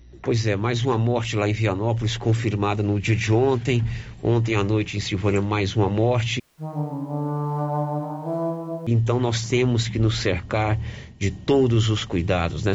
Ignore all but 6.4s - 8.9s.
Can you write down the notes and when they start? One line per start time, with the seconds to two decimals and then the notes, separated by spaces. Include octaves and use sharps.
6.58 D#3
6.74 D3
6.90 C#3
7.06 D3
8.00 D#3
8.24 E3
8.64 E3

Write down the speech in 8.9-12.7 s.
Então nós temos que nos cercar de todos os cuidados, né?